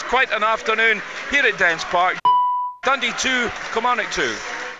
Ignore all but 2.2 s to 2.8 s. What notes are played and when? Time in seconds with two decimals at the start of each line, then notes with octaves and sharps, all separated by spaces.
2.25 B5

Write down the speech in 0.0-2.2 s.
Quite an afternoon here at Dens Park.